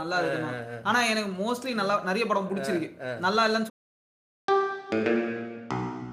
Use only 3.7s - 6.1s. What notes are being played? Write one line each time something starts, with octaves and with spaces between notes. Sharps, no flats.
G4
A2
A#2
B1